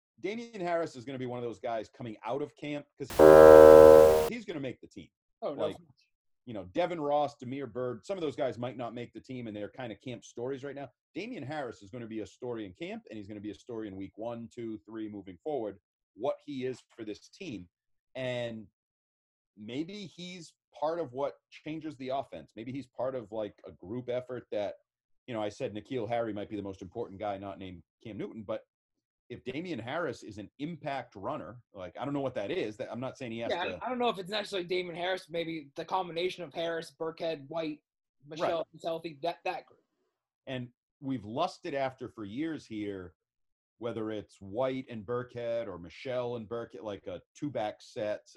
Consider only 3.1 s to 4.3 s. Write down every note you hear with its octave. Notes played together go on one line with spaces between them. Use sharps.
D#2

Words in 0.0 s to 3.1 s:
Damien Harris is going to be one of those guys coming out of camp because